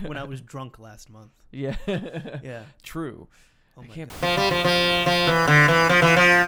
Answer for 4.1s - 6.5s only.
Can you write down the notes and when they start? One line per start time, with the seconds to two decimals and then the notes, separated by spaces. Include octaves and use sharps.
4.23 F3
4.37 G3
4.51 F3
4.64 F3
5.06 F3
5.27 E3
5.48 D3
5.68 E3
5.89 F3
6.02 E3
6.16 F3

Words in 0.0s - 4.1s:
When I was drunk last month, Yeah. yeah. True. Oh I can't God.